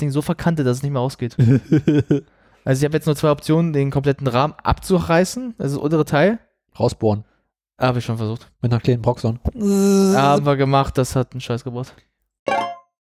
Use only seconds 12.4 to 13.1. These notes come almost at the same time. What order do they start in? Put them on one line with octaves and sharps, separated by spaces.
C#5 G5 F5 A5 C6